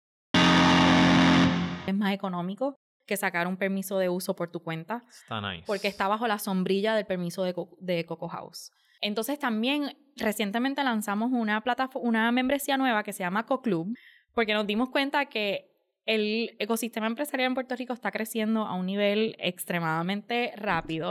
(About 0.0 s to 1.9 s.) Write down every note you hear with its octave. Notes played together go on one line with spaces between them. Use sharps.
F2 D#4